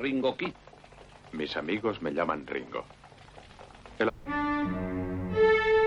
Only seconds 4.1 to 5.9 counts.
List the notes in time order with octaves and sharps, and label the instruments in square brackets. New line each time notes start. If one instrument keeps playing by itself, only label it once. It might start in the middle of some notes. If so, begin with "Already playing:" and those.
[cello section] D4
F#2
A4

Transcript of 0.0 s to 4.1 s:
Ringo Kid. Mis amigos me llaman Ringo. El